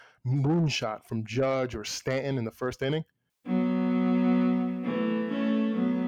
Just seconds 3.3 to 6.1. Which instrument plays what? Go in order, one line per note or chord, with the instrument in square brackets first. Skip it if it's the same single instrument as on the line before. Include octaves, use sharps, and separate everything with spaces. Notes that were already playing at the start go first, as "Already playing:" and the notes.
[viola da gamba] F#3 B3
E3 A3
A3 C#4
F#3 B3